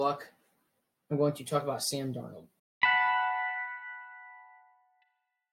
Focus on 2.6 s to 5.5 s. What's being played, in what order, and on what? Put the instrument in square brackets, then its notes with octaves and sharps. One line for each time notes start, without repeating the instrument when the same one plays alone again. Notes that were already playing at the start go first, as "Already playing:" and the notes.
[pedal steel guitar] F#5 A5 B5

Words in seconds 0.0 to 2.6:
Luck, I'm going to talk about Sam Darnold